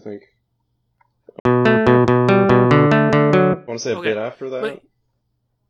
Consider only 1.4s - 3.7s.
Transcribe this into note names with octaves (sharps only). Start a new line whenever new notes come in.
B2
A3
B2
B2
G3
B2
D3
A3
D3
F#3